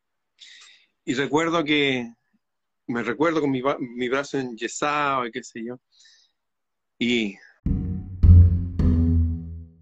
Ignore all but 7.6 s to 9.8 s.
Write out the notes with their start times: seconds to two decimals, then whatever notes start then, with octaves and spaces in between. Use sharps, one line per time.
7.66 F#2
8.23 F2
8.79 E2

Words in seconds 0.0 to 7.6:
Y recuerdo que, me recuerdo con mi, mi brazo enyesado y qué sé yo. Y